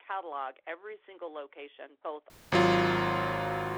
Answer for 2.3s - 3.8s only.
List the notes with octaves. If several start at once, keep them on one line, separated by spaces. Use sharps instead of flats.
G#1 F#3 F4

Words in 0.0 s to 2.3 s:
catalog every single location, both